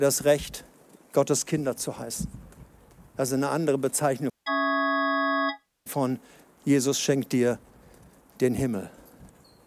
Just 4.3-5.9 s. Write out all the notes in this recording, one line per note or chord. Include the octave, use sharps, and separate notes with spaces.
C#4 E5 C#6 D#6 G#6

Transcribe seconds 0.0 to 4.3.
das Recht, Gottes Kinder zu heißen. Also eine andere Bezeichnung